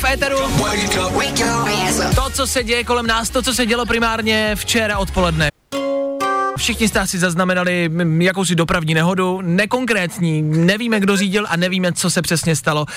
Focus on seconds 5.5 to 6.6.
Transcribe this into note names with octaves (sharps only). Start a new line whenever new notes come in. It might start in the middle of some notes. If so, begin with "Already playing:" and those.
C#4 F5 C6
G4 C5 G5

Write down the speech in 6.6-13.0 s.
Všichni jste asi zaznamenali jakousi dopravní nehodu, nekonkrétní, nevíme, kdo řídil a nevíme, co se přesně stalo,